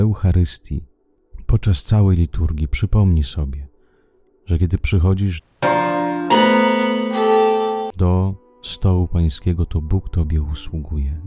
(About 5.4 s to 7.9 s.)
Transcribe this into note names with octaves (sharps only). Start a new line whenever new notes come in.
F3 D4 A#5 C6
A3 B3 C5 A#5
G4 A4